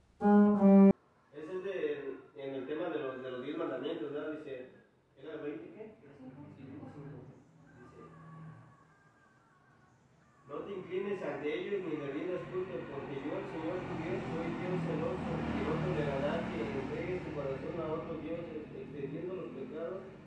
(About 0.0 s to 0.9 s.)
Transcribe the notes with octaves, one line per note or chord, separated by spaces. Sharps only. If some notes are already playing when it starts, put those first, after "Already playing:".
G#3
G3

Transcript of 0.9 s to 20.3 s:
Ese es de, en el tema de los, de los diez mandamientos, ¿verdad? Dice, ¿era el 20 qué? Sí, 25. Dice, no te inclines ante ellos ni le rindas culto, porque yo, el Señor tu Dios, soy Dios celoso, y no tolerará que entregues tu corazón a otro Dios, extendiendo los pecados